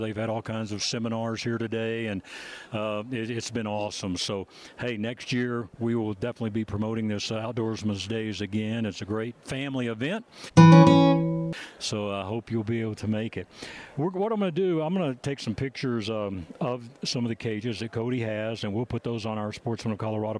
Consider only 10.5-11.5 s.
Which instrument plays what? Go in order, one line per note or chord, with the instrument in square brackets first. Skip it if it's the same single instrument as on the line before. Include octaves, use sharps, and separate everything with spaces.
[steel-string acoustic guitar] E3
C#4
C#4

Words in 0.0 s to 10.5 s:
They've had all kinds of seminars here today, and uh, it, has been awesome. So, hey, next year we will definitely be promoting this Outdoorsman's Days again. It's a great family event,